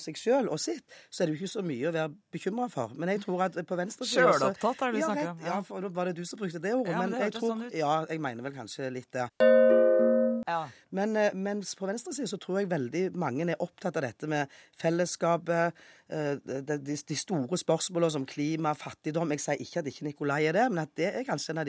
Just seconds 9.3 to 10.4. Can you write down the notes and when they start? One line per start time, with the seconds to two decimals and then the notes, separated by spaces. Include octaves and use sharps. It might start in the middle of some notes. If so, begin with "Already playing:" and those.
9.40 A#3 C5 D#5
9.70 F4 G#4
9.99 A#3